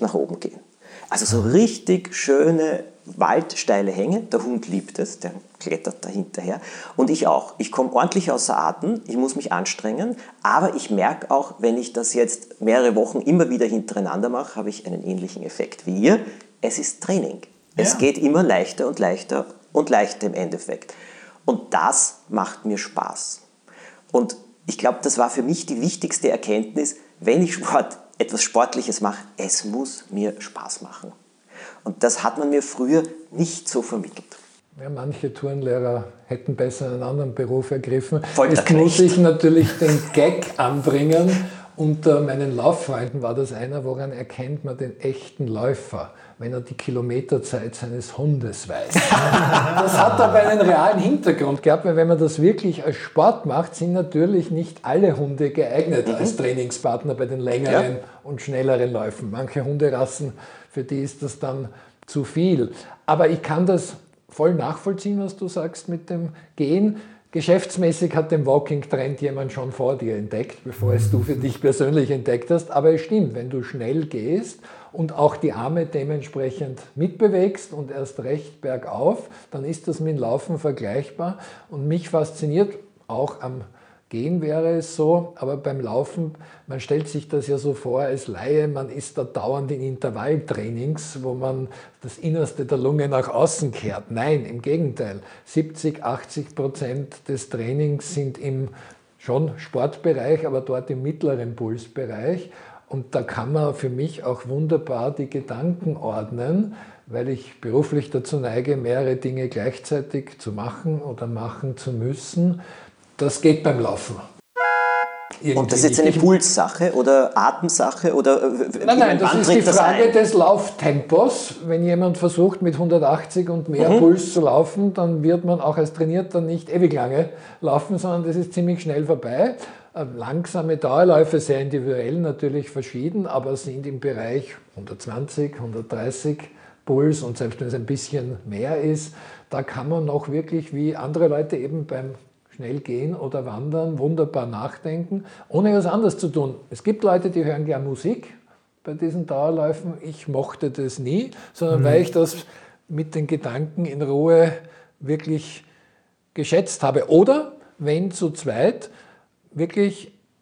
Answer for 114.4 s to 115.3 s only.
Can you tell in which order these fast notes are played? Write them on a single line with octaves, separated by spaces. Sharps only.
B4 F5 G#5